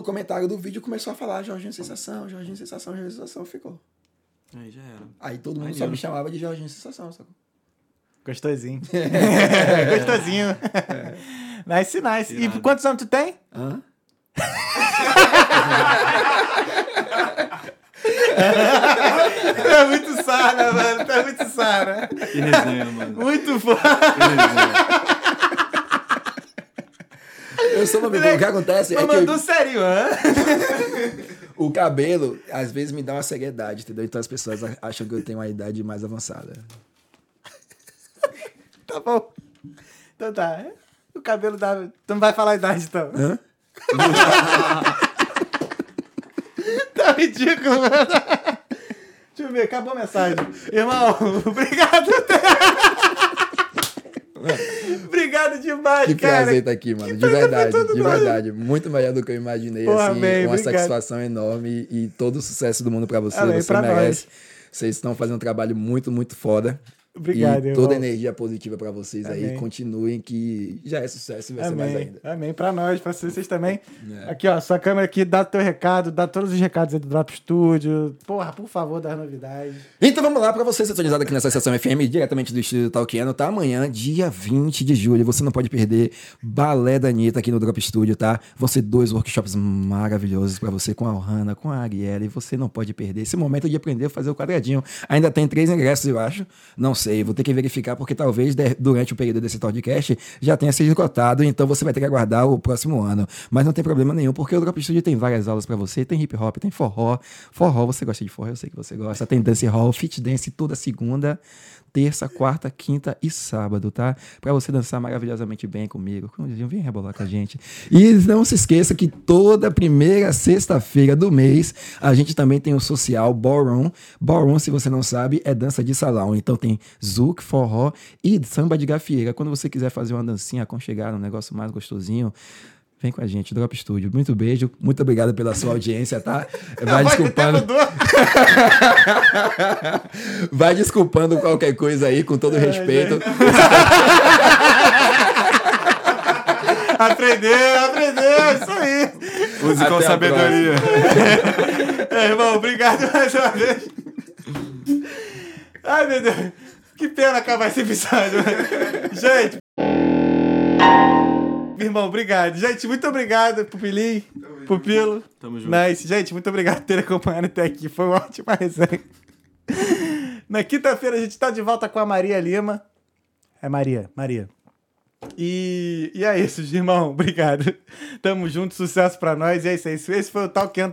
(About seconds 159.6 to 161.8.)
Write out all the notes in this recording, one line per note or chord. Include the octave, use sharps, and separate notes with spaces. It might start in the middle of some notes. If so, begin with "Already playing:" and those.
E1
F#3 C4 A#5